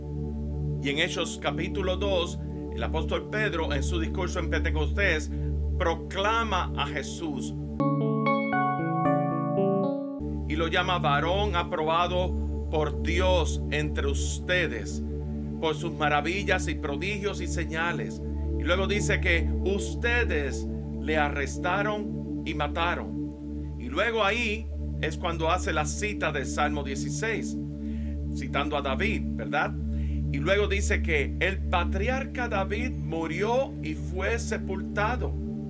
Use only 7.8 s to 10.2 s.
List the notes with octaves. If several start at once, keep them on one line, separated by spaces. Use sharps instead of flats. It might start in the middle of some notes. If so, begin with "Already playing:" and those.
Already playing: D3 A3 C#4 C#6
A3
C#4 C#6
C#3 F#5
E3
C#3 D5
E3
G3
C#4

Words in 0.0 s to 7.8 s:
Y en Hechos capítulo 2, el apóstol Pedro en su discurso en Pentecostés proclama a Jesús